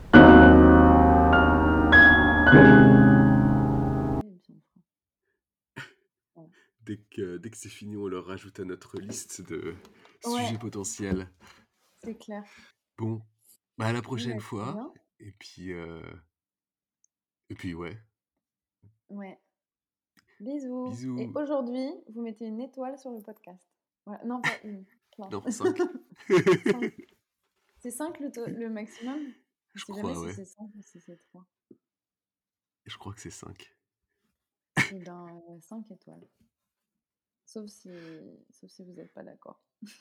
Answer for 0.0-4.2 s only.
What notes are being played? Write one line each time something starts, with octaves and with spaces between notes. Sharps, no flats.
D#2 D#3 F#3 C4 D#4 F#6
F6
G#6
F#6
C3 D#3 G#3 C#4 G#6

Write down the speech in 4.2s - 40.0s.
et puis on fera. Voilà. Dès que dès que c'est fini, on le rajoute à notre liste de Ouais, sujets potentiels. c'est clair. Bon, bah, à la bah, prochaine fois bien. et puis, et puis ouais, Ouais. Bisous et aujourd'hui, vous mettez une étoile sur le podcast. Voilà, non pas une. Non, 5. 5. C'est 5 le maximum? Je sais jamais crois, si ouais. c'est 5 ou si c'est 3. Je crois que c'est 5. Et ben, heu, 5 étoiles. Sauf si sauf si vous êtes pas d'accord.